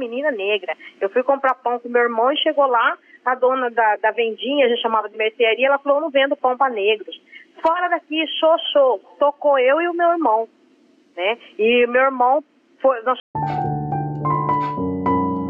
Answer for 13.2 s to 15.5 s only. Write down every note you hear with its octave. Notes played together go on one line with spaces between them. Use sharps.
D2 A5
G5
F#5
G5
D2
D2 G5
D3 C6
B5
D3 B5
F#2
F#2 B5